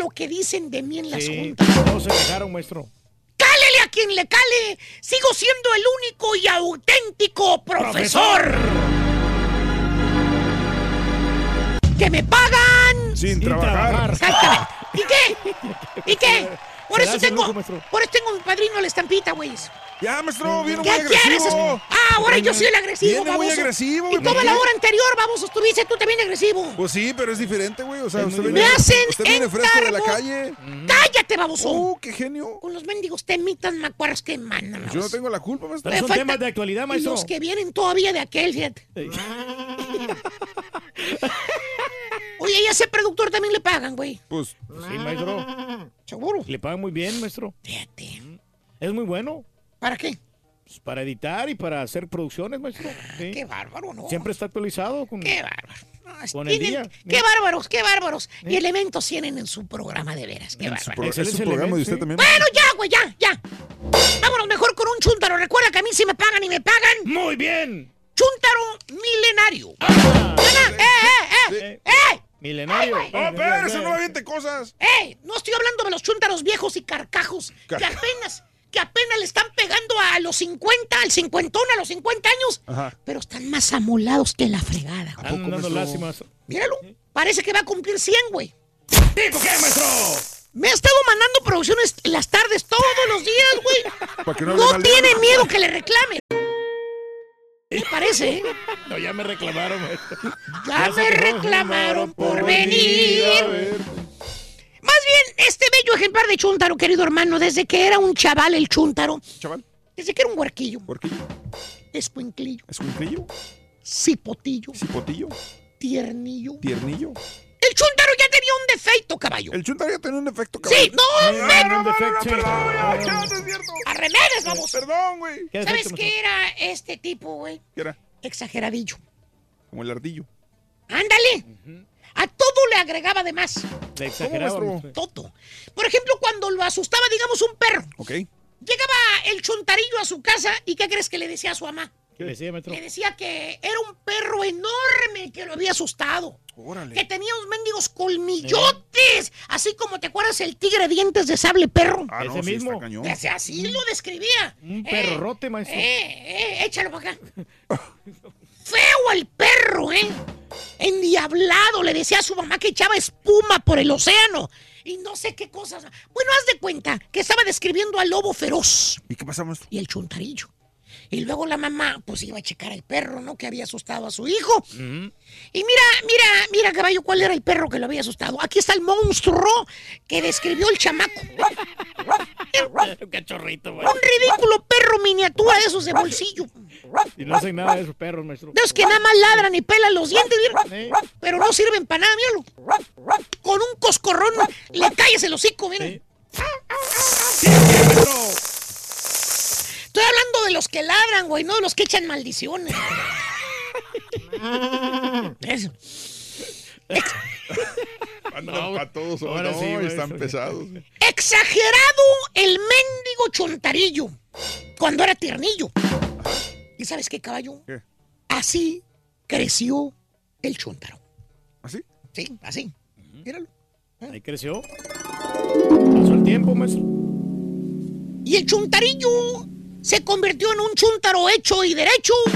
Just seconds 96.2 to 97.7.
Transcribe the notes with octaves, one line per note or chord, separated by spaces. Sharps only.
A#4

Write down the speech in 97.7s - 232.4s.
me parece. ¿eh? No, ya me reclamaron, maestro. Ya me reclamaron por A venir. ver. Más bien, este bello ejemplar de Chuntaro, querido hermano, desde que era un chaval el Chuntaro, Chaval, desde que era un huerquillo, ¿por qué? escuinclillo, ¿Es un crillo? cipotillo, ¿Cipotillo? tiernillo. ¿Tiernillo? El Chuntaro ya tenía un defecto, caballo. El chuntar ya tenía un efecto Sí, no, No, me no, defecto. Perdón, ya, no es cierto. arremedes, vamos. Perdón, güey. ¿Qué ¿Sabes defecto, qué era este tipo, güey? ¿Qué era? Exageradillo. Como el ardillo. Ándale. A todo le agregaba de más. Le exageraba. Todo. Por ejemplo, cuando lo asustaba, digamos, un perro. ¿Ok? Llegaba el chontarillo a su casa y ¿qué crees que le decía a su mamá? ¿Qué le decía, maestro? Le decía que era un perro enorme que lo había asustado. Que Órale. tenía unos mendigos colmillotes. Así como te acuerdas el tigre dientes de sable perro. Ah, no, Ese sí, mismo. está cañón. Ese Así lo describía. Un Eh, perrote, maestro. Eh, eh, échalo para acá. Feo el perro, ¿eh? Endiablado, le decía a su mamá que echaba espuma por el océano. Y no sé qué cosas. Bueno, haz de cuenta que estaba describiendo al lobo feroz ¿Y qué pasa, maestro? y el chuntarillo. Y luego la mamá, pues iba a checar al perro, ¿no? Que había asustado a su hijo. Y mira, mira, mira, caballo, ¿cuál era el perro que lo había asustado? Aquí está el monstruo que describió el chamaco. Un cachorrito, güey. Un ridículo perro miniatura de esos de bolsillo. Y no hacen nada de esos perros, maestro. De esos que nada más ladran y pelan los dientes, mira. Pero no sirven para nada, míralo. Con un coscorrón le calles el hocico, mira. Estoy hablando de los que ladran, güey, no de los que echan maldiciones. Eso. Andan para todos ahora no, sí, están pesados. Exagerado el mendigo chontarillo cuando era tiernillo. ¿Y sabes qué, caballo? ¿Qué? Así creció el chontaro. ¿Así? Sí, así. Míralo. Ahí creció. Pasó el tiempo, maestro. Y el chuntarillo se convirtió en un chuntaro hecho y derecho.